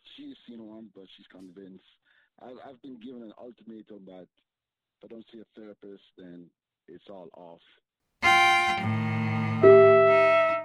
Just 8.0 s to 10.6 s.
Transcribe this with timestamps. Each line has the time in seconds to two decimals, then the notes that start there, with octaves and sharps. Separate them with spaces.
8.22 F4 G5
8.80 A2 D#3
9.63 G4 E5
10.08 D#4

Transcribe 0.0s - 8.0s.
She's seen one, but she's convinced I've, I've been given an ultimatum that if I don't see a therapist, then it's all off.